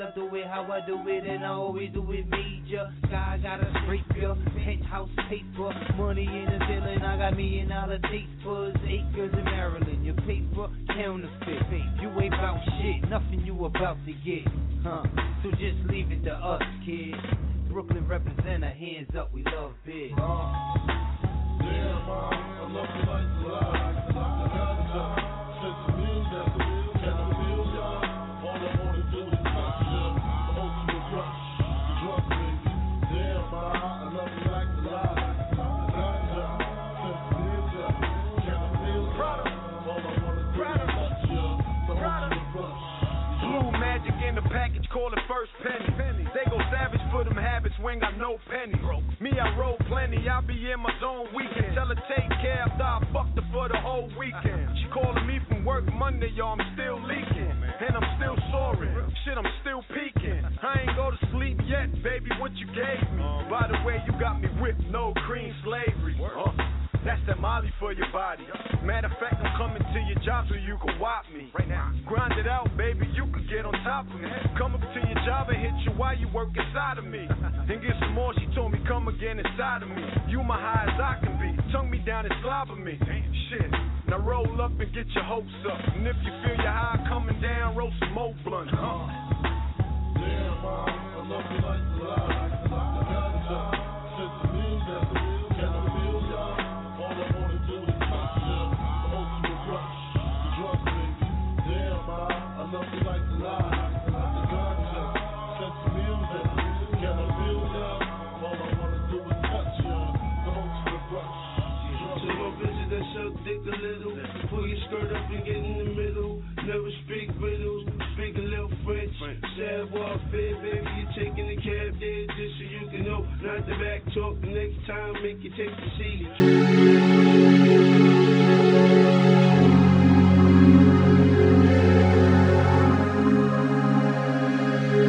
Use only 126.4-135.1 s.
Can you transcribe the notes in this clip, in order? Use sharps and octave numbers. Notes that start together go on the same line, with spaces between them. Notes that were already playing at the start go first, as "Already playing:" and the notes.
Already playing: C#3 F#3 C#4 F#4 A4
G#4
F#4 A4
F#4 A4
G#4
F#2 C#3 F#3 C4
G#4
F#4 A4
G#4
C#3 G#3 C4
G#4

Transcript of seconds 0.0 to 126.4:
I do it how I do it, and I always do it major. Sky gotta scrape your penthouse paper. Money in the ceiling, I got million dollar tapers. Acres in Maryland, your paper counterfeit. You ain't about shit, nothing you about to get. Huh? So just leave it to us, kid. Brooklyn represent our hands up, we love big. Uh, yeah, mom, I love you like the light. The ganja, since the music, can I feel ya? All I wanna do is touch ya. The ultimate rush, the drug baby. Damn, I love you like the light. The ganja, since the music, can I feel ya? All I wanna do is touch ya. The ultimate rush. Blue magic in the package, call it first penny. For them habits, ain't got no penny. Me, I roll plenty, I be in my zone weekend. Tell her take care after I fucked her for the whole weekend. She calling me from work Monday, y'all. I'm still leaking. And I'm still soaring, shit, I'm still peaking. I ain't go to sleep yet, baby, what you gave me. By the way, you got me whipped, no cream slavery. Uh, that's that Molly for your body. Matter of fact, I'm coming to your job so you can whop me. Right now. Grind it out, baby, you can get on top of me. Come up to your job and hit you while you work inside of me. Then get some more, she told me come again inside of me. You my high as I can be. Tongue me down and slobber me. Damn. Shit. Now roll up and get your hopes up. And if you feel your high coming down, roll some more blunt. Uh. Damn, mom, I love you like take the city.